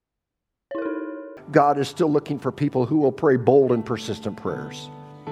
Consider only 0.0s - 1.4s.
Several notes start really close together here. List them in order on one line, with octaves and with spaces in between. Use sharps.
C#5 E4 A#4 A4 D#4